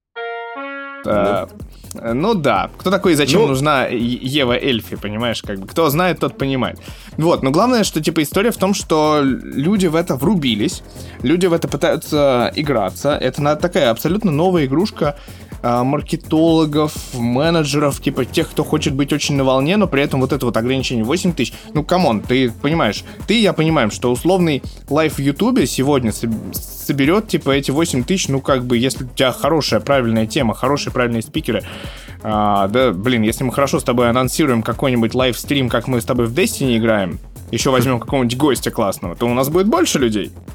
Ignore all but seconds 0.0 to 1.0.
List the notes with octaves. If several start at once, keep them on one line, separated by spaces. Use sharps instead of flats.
A#4 F5
C#4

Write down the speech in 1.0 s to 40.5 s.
Ну, ну да. Кто такой и зачем ну... нужна Ева Эльфи, понимаешь? Как бы кто знает, тот понимает. Вот, но главное, что типа история в том, что люди в это врубились, люди в это пытаются играться. Это такая абсолютно новая игрушка маркетологов, менеджеров, типа тех, кто хочет быть очень на волне, но при этом вот это вот ограничение 8 тысяч. Ну, come on, ты понимаешь, ты и я понимаем, что условный live в Ютубе сегодня соберет, типа, эти 8 тысяч, ну, как бы, если у тебя хорошая, правильная тема, хорошие, правильные спикеры, а, да, блин, если мы хорошо с тобой анонсируем какой-нибудь лайвстрим, как мы с тобой в Destiny играем, еще возьмем какого-нибудь гостя классного, то у нас будет больше людей.